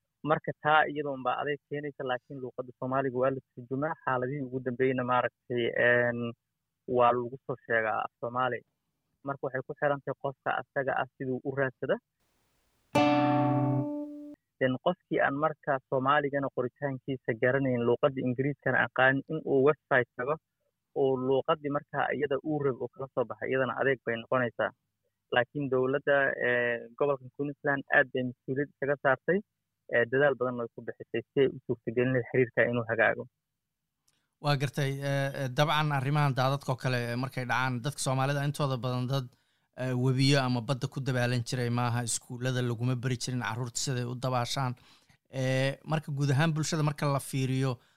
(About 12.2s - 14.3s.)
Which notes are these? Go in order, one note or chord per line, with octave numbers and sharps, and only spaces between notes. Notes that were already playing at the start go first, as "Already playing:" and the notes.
C3 C#4 D4 F#5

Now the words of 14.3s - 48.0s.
den qofkii aan marka soomaaligana qoritaankiisa garanayn luuqadda ingiriiskana aqaanin in uu website tago oo luuqadii markaa iyada uu rab oo kala soo baxay iyadana adeeg bay noqonaysaa. Laakiin dowladda gobolka queensland aad bay mas'uuliyad isaga saartay dadaal badan way ku bixisay si ay u suurtagelin lahay xiriirka inuu hagaago. Waa gartay dabcan arrimahan daadadkao kale markay dhacaan dadka soomaalida intooda badan dad webiyo ama badda ku dabaalan jiray maaha iskuullada laguma beri jirin carruurta siday u dabaashaan. Marka guud ahaan bulshada marka la fiiriyo